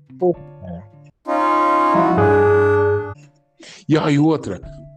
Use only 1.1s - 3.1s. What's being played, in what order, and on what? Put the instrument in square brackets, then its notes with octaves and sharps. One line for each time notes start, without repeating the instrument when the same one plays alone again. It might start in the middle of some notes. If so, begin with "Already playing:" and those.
[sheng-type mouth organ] C#4 D#4 F4
[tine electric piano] F3 G3 E4 [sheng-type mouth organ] F#4
[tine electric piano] G2 G#4 F#6 [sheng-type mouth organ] D4